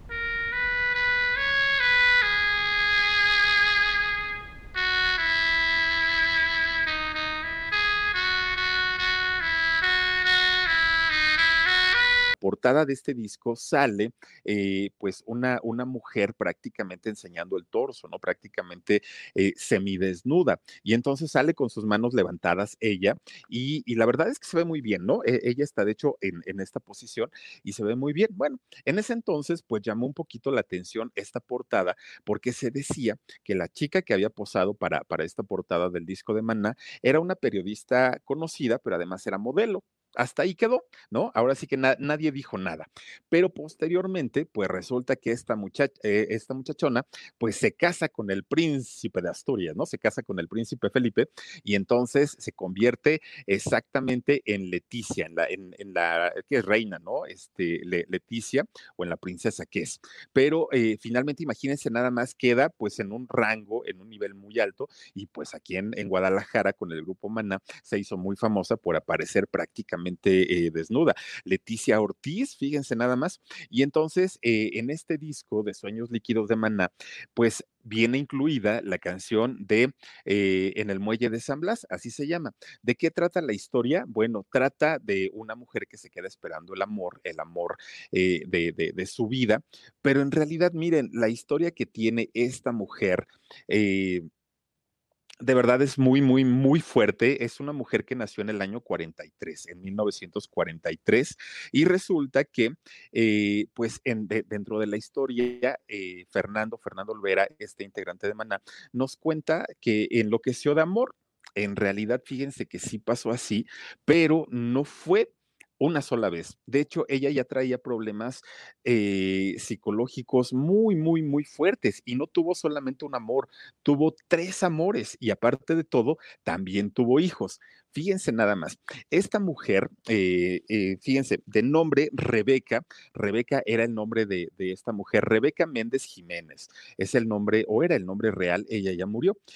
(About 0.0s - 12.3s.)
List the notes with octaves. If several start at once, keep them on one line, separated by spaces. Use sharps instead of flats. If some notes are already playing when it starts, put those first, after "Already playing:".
A#4
B4
B4
C#5
B4
G#4
F#4
E4
D#4
D#4
E4
G#4
F#4
F#4
F#4
E4
F#4
F#4
E4
D#4
E4
F#4
B4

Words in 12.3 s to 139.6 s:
portada de este disco sale eh, pues una, una mujer prácticamente enseñando el torso, ¿no? Prácticamente eh, semidesnuda. Y entonces sale con sus manos levantadas ella y, la verdad es que se ve muy bien, ¿no? E, ella está de hecho en, en esta posición y se ve muy bien. Bueno, en ese entonces, pues llamó un poquito la atención esta portada porque se decía que la chica que había posado para, para esta portada del disco de Maná era una periodista conocida, pero además era modelo hasta ahí quedó, ¿no? Ahora sí que nadie dijo nada. Pero posteriormente, pues resulta que esta, muchacha, eh, esta muchachona, pues se casa con el príncipe de Asturias, ¿no? Se casa con el príncipe Felipe y entonces se convierte exactamente en Leticia, en la, en, la que es reina, ¿no? Este, Leticia o en la princesa que es. Pero eh, finalmente, imagínense, nada más queda pues en un rango, en un nivel muy alto y pues aquí en, en Guadalajara con el grupo Maná se hizo muy famosa por aparecer prácticamente eh, desnuda. Leticia Ortiz, fíjense nada más. Y entonces, eh, en este disco de Sueños Líquidos de Maná, pues viene incluida la canción de eh, En el Muelle de San Blas, así se llama. ¿De qué trata la historia? Bueno, trata de una mujer que se queda esperando el amor, el amor de, de, su vida, pero en realidad, miren, la historia que tiene esta mujer, de verdad es muy, muy, muy fuerte. Es una mujer que nació en el año 43, en 1943, y resulta que, eh, pues, en, dentro de la historia, eh, Fernando, Fernando Olvera, este integrante de Maná, nos cuenta que enloqueció de amor. En realidad, fíjense que sí pasó así, pero no fue una sola vez. De hecho, ella ya traía problemas eh, psicológicos muy, muy, muy fuertes y no tuvo solamente un amor, tuvo tres amores y aparte de todo, también tuvo hijos. Fíjense nada más, esta mujer, eh, eh, fíjense, de nombre Rebeca, Rebeca era el nombre de, de esta mujer, Rebeca Méndez Jiménez, es el nombre o era el nombre real, ella ya murió.